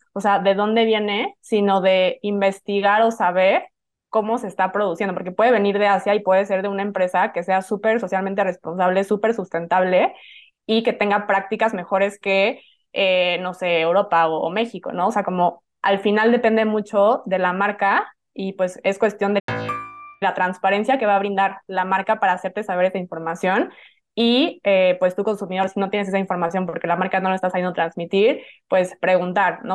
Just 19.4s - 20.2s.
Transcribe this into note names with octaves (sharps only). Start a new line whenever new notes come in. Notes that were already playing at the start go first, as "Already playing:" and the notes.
A1
D6